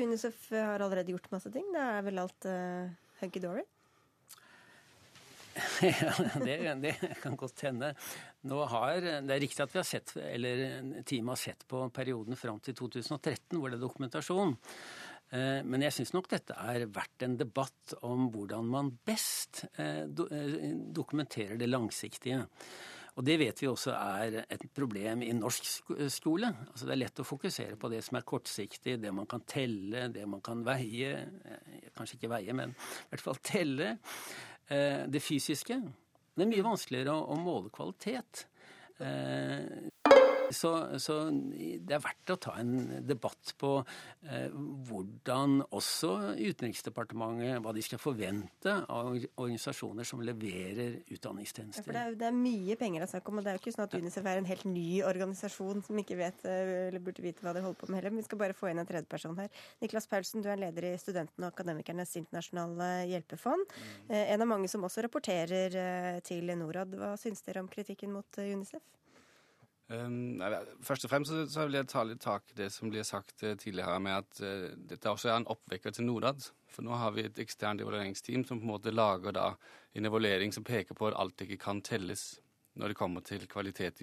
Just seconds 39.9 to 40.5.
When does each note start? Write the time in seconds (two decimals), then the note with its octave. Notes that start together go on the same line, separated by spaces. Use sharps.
40.05 D4
40.11 C#5
40.16 C5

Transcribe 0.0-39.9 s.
UNICEF har allerede gjort masse ting? Det er vel alt hunky-dory? det, det, kan godt hende. Har, Det er riktig at vi har sett, eller teamet har sett på perioden fram til 2013, hvor det er dokumentasjon. Eh, men jeg syns nok dette er verdt en debatt om hvordan man best eh, dokumenterer det langsiktige. Og det vet vi også er et problem i norsk skole. Altså det er lett å fokusere på det som er kortsiktig, det man kan telle, det man kan veie. Eh, kanskje ikke veie, men i hvert fall telle. Eh, det fysiske. Det er mye vanskeligere å måle kvalitet. Eh,